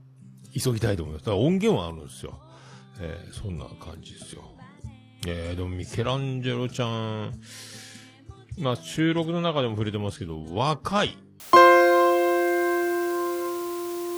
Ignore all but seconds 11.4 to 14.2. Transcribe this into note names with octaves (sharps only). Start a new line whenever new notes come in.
F4 C5 C6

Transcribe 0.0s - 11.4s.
急ぎたいと思います。だから音源はあるんですよ。えーそんな感じですよ。えー、でもミケランジェロちゃん、まあ収録の中でも触れてますけど、若い、